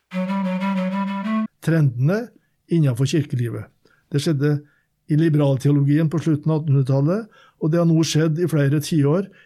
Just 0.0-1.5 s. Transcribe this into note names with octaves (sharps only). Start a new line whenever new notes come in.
F#3
G3
F#3
G3
F#3
G3
G3
A3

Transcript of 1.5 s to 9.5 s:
trendene innenfor kirkelivet. Det skjedde i liberalteologien på slutten av 1800-tallet, og det har nå skjedd i flere tiår